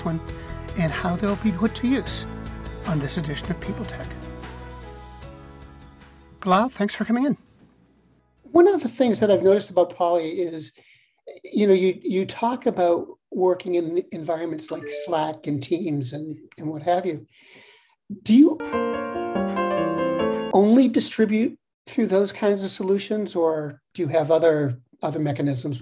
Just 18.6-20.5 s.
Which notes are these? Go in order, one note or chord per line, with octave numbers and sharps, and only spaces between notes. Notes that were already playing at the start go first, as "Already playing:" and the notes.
Already playing: D4 A#4
A#3 C5
A#3 C#5
F4
G3 C#5
F4 C5
D5
E3 C#5
C4 C5
A3 C#5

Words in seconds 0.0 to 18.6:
one, and how they'll be put to use on this edition of People Tech. Thanks for coming in. One of the things that I've noticed about Polly is, you know, you you talk about working in environments like Slack and Teams and, and what have you. Do you